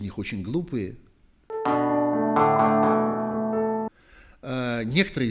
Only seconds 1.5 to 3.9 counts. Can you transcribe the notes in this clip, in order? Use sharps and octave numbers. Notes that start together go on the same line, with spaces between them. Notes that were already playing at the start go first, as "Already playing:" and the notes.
Already playing: A4
B2 D4
D4
A3
A2 D3 A4
A2 D3 A3
B2 E3 A3
A3
A3
A4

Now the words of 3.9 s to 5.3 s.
э, некоторые